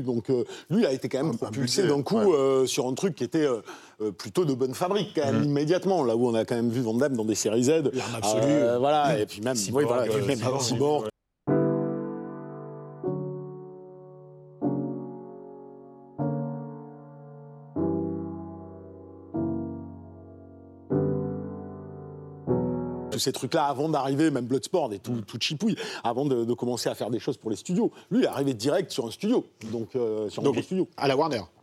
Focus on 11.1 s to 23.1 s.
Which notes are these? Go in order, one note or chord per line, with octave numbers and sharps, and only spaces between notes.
D3 G3 B3 E4
D3 F#3 C#4 F#4
C#3 F#3 A#3 D4
D3 A#3 C#4
F#2 E3 G3
F#2 C#3 E3 A#3 E4
F#2 D3 G3 B3
E2 B2 F#3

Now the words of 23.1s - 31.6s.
tous ces trucs-là, avant d'arriver, même Bloodsport et tout, tout chipouille, avant de, de commencer à faire des choses pour les studios. Lui, il est arrivé direct sur un studio, donc euh, sur un Donc, gros studio. à la Warner.